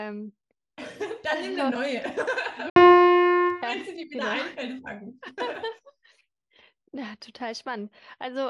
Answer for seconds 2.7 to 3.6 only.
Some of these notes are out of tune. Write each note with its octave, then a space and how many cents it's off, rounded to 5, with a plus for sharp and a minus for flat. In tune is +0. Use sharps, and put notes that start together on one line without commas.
F4 +25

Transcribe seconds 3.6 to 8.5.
Wenn sie dir wieder genau. einfällt, fangen. Ja, total spannend. Also,